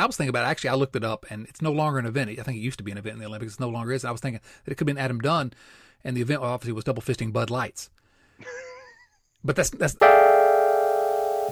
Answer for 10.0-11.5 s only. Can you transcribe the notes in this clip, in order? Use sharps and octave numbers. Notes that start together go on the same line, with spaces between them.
G#4 A4 D5 E5 F5 G5